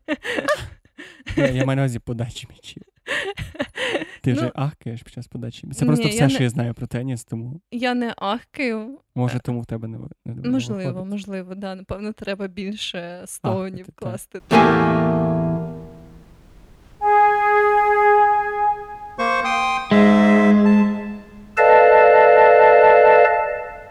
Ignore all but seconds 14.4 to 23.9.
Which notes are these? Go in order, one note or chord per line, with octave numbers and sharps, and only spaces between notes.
E2 A2 A3 A#3 G4 G#5
G#4 G#5
A#3 C5 C#6
G5 C6 D#6
G#2 G#3 E5
A5
A4 B4 D5 D#5 F5 A5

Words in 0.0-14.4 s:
Я, я маю на увазі подачі м'ячів. Ти вже Ну, ахкаєш під час подачі. Це просто ні, все, я що не- я знаю про теніс, тому Я не ахкаю, може тому в тебе не, не, Можливо, виходить. можливо, да. Напевно, треба більше стоунів Ахати, класти.